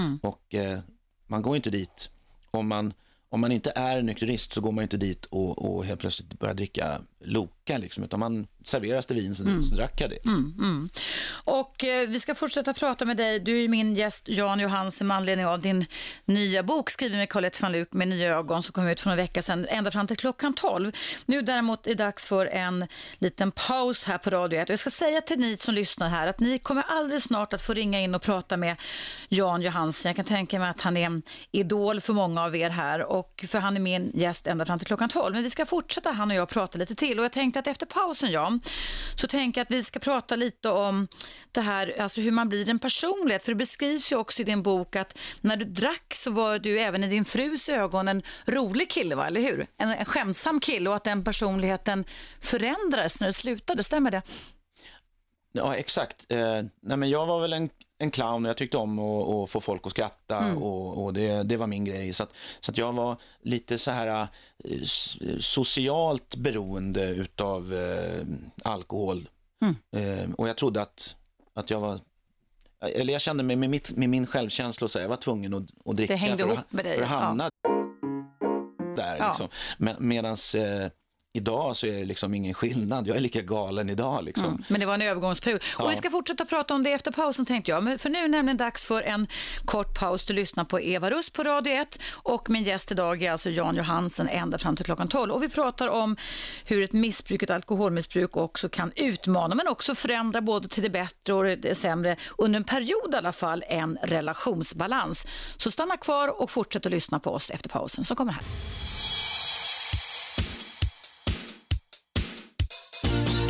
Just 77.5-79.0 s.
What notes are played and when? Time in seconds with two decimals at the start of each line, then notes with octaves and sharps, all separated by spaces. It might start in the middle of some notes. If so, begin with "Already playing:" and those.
77.65 G#3 C#4 F4 A#4
78.03 C#3
78.41 G#3 C#4 F4 A#4
78.79 F3